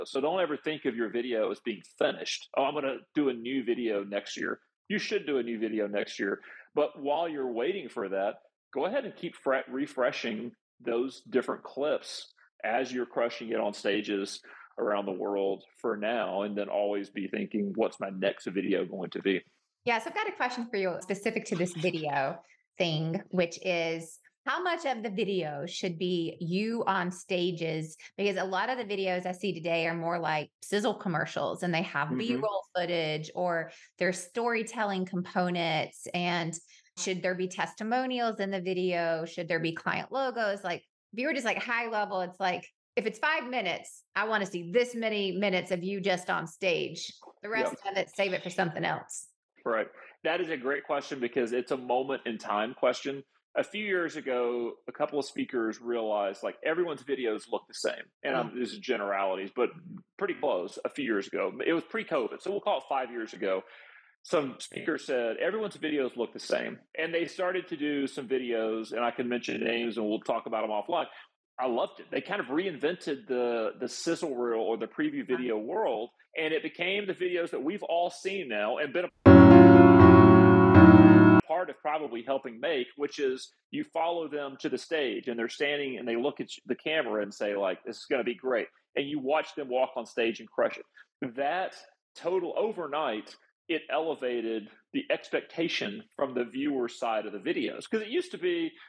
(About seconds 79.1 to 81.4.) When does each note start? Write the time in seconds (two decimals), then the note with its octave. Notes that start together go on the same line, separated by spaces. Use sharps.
79.26 A2 F#3 C#4
79.51 F4
79.75 F4
79.99 A2 F#3 F#4
80.74 A2 F#3 D#4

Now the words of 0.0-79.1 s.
So don't ever think of your video as being finished. Oh, I'm going to do a new video next year. You should do a new video next year. But while you're waiting for that, go ahead and keep refreshing those different clips as you're crushing it on stages around the world for now. And then always be thinking, what's my next video going to be? Yeah. So I've got a question for you specific to this video thing, which is how much of the video should be you on stages? Because a lot of the videos I see today are more like sizzle commercials and they have mm-hmm. B roll footage or there's storytelling components. And should there be testimonials in the video? Should there be client logos? Like, if you were just like high level, it's like, if it's five minutes, I want to see this many minutes of you just on stage. The rest yep. of it, save it for something else. Right. That is a great question because it's a moment in time question a few years ago, a couple of speakers realized like everyone's videos look the same. And um, this is generalities, but pretty close a few years ago. It was pre COVID. So we'll call it five years ago. Some speakers said everyone's videos look the same. And they started to do some videos, and I can mention names and we'll talk about them offline, I loved it. They kind of reinvented the the sizzle reel or the preview uh-huh. video world, and it became the videos that we've all seen now and been a